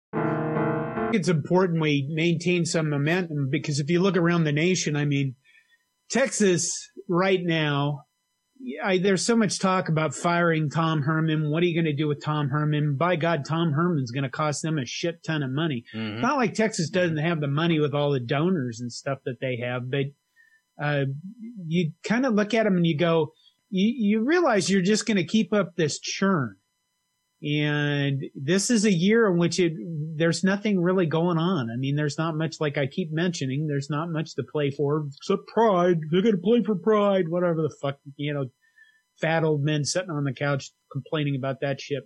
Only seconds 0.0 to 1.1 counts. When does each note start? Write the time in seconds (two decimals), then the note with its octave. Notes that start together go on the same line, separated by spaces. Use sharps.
0.13 C2 A#2 D#3 A3
0.55 C2 A#2 A3
0.96 A#2 A3